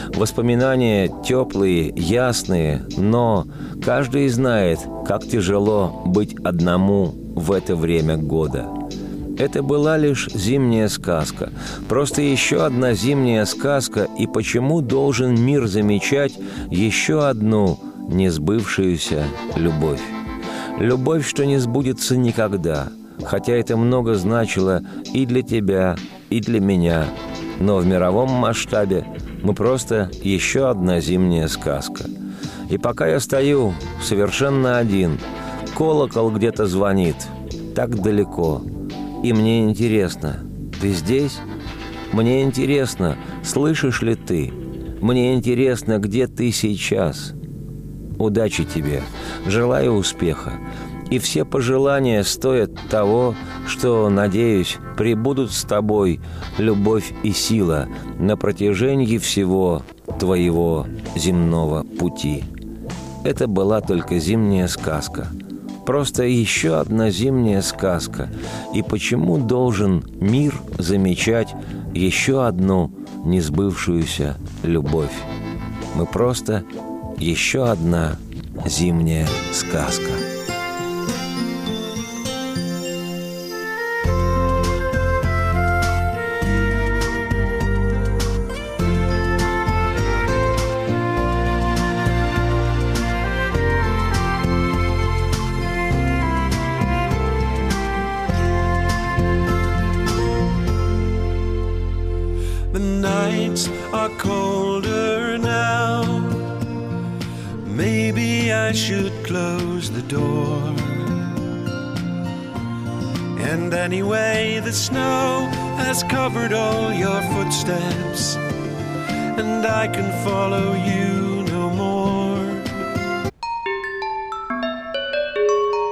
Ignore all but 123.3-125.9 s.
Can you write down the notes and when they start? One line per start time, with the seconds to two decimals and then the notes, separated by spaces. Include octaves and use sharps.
123.43 A#5
123.66 G4
123.84 A6
124.02 A5
124.32 E6
124.50 B3
124.63 E5
124.94 C#5
125.13 D5
125.36 G#4
125.49 C#6
125.73 A#5